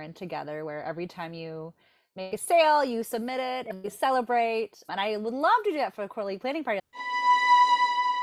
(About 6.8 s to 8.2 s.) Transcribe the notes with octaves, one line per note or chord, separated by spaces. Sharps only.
B5